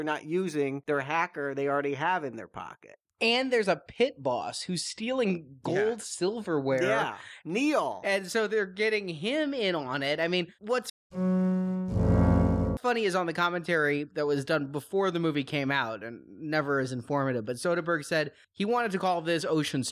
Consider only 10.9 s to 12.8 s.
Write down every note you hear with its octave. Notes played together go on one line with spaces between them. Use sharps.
F#3
A1 F2